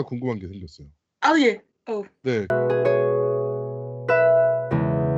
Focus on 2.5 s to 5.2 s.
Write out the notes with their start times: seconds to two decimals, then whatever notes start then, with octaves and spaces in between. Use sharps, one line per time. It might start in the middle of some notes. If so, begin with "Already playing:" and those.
Already playing: B2 G#3 F#4 B4 E5
2.70 G#4
2.85 G#4 C#5
4.08 B4 E5
4.71 E2 C#3 G#3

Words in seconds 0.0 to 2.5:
궁금한 게 생겼어요. 아 예. 어. 네.